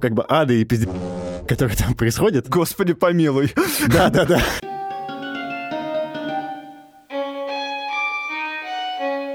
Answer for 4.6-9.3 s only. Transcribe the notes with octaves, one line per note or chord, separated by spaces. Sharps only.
G4
C#5
C#4
F#5
F5
A5
D#4
D#4
D4
G5
C#4
G#5
D6
D#4
F#5
C#4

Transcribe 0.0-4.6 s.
как бы, ада и пиздец который там происходит. Господи, помилуй. Да-да-да.